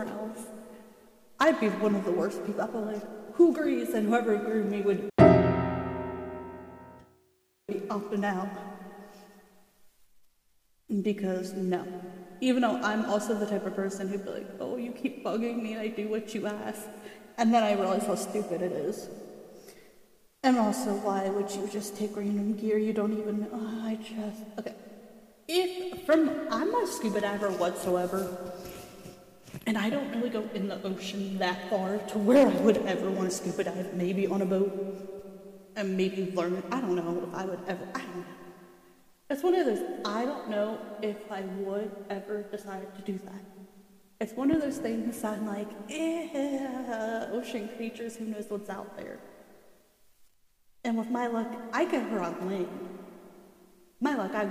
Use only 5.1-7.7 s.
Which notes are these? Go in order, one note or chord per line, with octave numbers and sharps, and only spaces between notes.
B1 F2 C3 D#4 E5